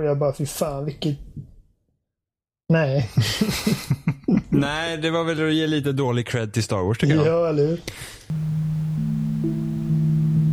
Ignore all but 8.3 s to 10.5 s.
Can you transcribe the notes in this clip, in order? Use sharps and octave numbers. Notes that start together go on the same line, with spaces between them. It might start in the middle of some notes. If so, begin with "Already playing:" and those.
Already playing: D#3
D#3
A3
E4
D#3
D#3